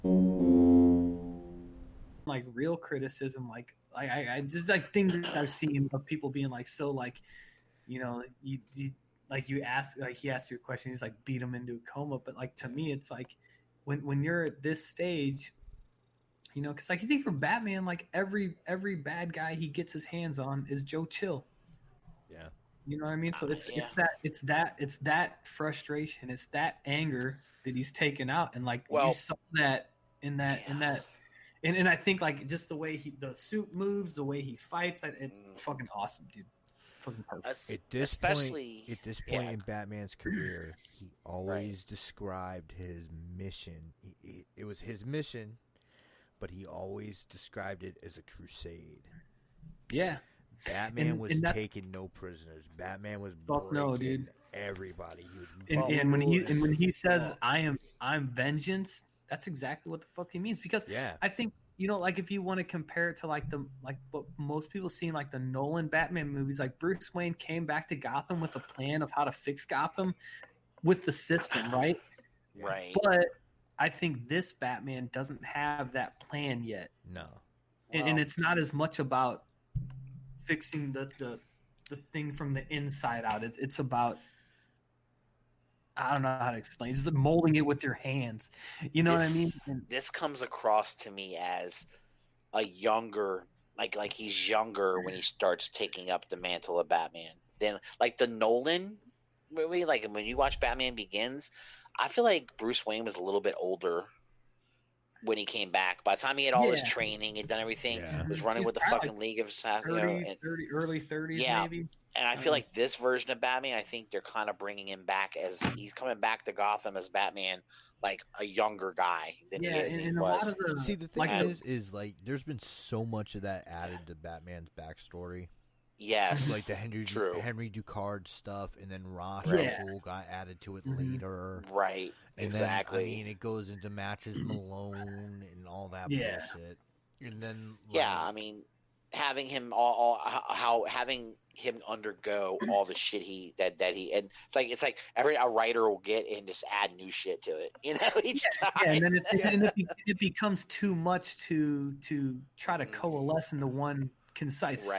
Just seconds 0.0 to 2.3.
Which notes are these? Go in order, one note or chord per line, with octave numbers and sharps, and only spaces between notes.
F#2
F2